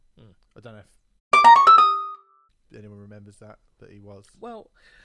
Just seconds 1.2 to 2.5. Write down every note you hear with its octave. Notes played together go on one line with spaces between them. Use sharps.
D6
A#5
C#6
E6
D#6